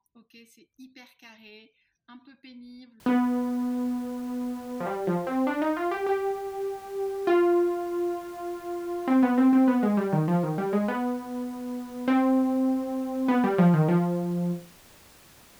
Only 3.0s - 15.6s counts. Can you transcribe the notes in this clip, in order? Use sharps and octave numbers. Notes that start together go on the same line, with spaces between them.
B3
F3
G3
F3
C4
D4
D#4
F4
G4
G4
F4
C4
B3
C4
C4
B3
G#3
G3
D#3
F3
D#3
G3
G#3
B3
C4
B3
G3
F3
D#3
F3